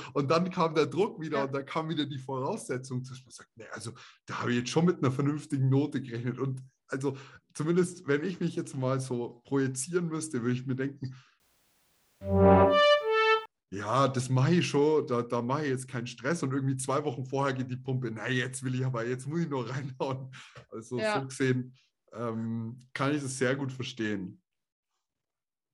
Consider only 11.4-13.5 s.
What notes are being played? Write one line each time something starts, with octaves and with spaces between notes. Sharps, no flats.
F#2 G3
D5
A4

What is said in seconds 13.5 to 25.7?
ja, das mache ich schon, da, da mache ich jetzt keinen Stress und irgendwie zwei Wochen vorher geht die Pumpe, na, jetzt will ich aber, jetzt muss ich nur reinhauen. Also ja. so gesehen ähm, kann ich das sehr gut verstehen.